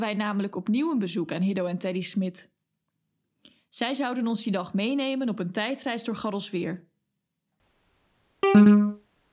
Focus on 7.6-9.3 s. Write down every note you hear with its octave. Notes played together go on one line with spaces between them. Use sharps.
G4
G#3
G#3